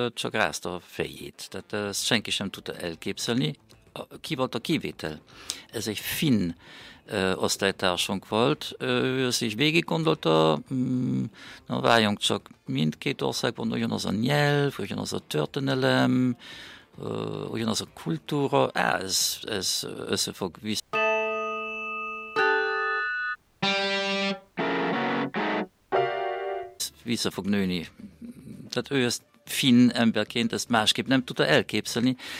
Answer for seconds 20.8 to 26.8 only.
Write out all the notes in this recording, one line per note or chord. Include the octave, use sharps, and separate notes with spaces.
A3 D#6 E7 F#7
G4 A4 D#6 F#6 A6
G3
F3 A3 C#4 E4 G#4 A#4
C#3 F#3 A#3 B3 C#4
F#3 G#3 A3 C4 D#4
F#4 G4 A#4 D5 E5 F5